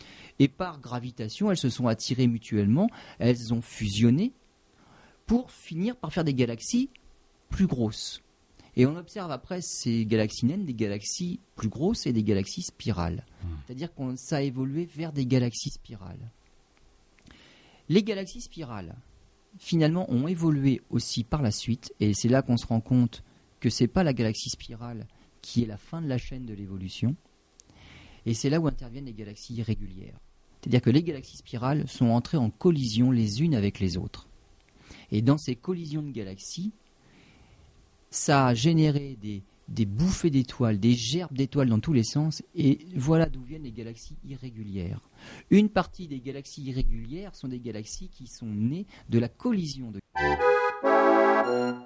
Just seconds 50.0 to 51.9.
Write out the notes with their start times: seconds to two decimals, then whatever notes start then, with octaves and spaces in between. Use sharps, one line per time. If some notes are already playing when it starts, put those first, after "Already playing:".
50.16 D2 G5 A5 B5 G6
50.39 G#4 B4 G#5
50.84 A3 C#4 E4 G4 C#5
51.43 B2 F6